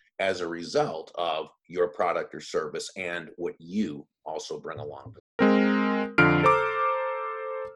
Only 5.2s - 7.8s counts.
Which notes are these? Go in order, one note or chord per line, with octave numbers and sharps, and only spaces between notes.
G#3 C4 A#4
F2 D3 F4 F6 C7 D7
A4 C5 A#5 D6 E6